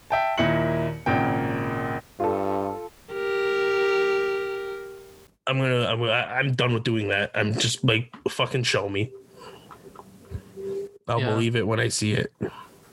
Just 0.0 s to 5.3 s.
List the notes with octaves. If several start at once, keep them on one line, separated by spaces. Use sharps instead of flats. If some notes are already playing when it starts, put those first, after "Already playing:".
E5 G5 A5
D#2 A#2 E4 C#7 F#7
G#1 A#2 C#3 G5
G2 F4 A4
G4 A#4